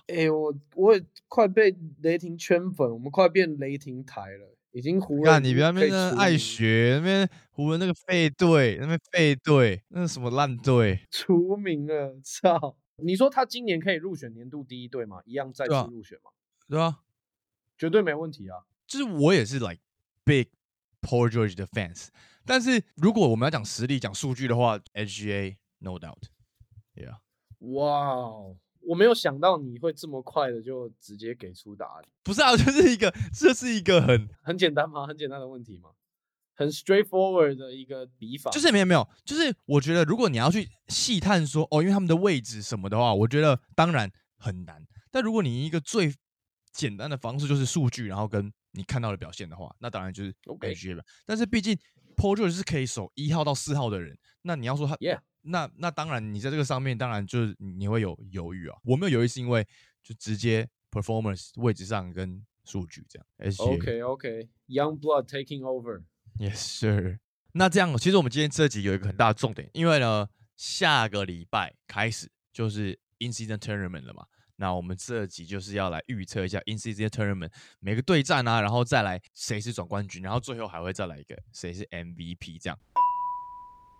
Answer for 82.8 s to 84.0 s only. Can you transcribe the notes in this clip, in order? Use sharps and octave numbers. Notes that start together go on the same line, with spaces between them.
B5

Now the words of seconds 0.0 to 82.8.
哎，我我也快被雷霆圈粉，我们快变雷霆台了。已经湖人，你别那边爱学那边湖人那个废队，那边废队，那什么烂队， 出名了，操！你说他今年可以入选年度第一队吗？一样再次入选吗？对啊，绝对没问题啊。就是我也是 like big Paul George 的 fans，但是如果我们要讲实力、讲数据的话，SGA no doubt，yeah。哇哦，我没有想到你会这么快的就直接给出答案。不是啊， 就是一个，这是一个很，很简单吗？很简单的问题吗？很 straightforward 的一个比法，就是没有没有，就是我觉得如果你要去细探说哦，因为他们的位置什么的话，我觉得当然很难。但如果你一个最 简单的方式就是数据，然后跟你看到的表现的话，那当然就是 OK 吧。但是毕竟 Paul George 是可以守一号到四号的人，那你要说他 Yeah 那那当然你在这个上面当然就是你会有犹豫啊。我没有犹豫是因为 就直接 performance 位置上跟数据这样。OK OK，Young Blood taking over。Yes, sir。那这样，其实我们今天这集有一个很大的重点，因为呢，下个礼拜开始就是 in season tournament 了嘛。那我们这集就是要来预测一下 in season tournament 每个对战啊，然后再来谁是总冠军，然后最后还会再来一个谁是 MVP 这样。